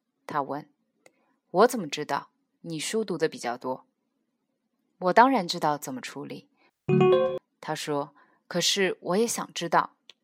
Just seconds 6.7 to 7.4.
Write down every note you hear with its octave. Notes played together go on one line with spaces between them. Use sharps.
D3 F#3 A3 F#4
F#4
C5